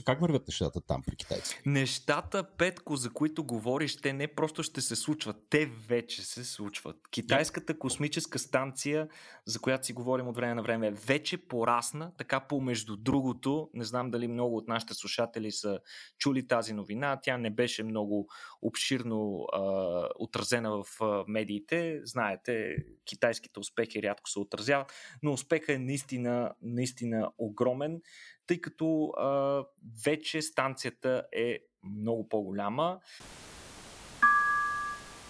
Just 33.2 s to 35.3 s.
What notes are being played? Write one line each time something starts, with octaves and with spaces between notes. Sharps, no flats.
D6 G#6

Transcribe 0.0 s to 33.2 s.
Как вървят нещата там при китайци? Нещата, Петко, за които говориш, те не просто ще се случват, те вече се случват. Китайската космическа станция, за която си говорим от време на време, вече порасна, така помежду другото. Не знам дали много от нашите слушатели са чули тази новина. Тя не беше много обширно а, отразена в медиите. Знаете, китайските успехи рядко се отразяват, но успехът е наистина, наистина огромен, тъй като а, вече станцията е много по-голяма.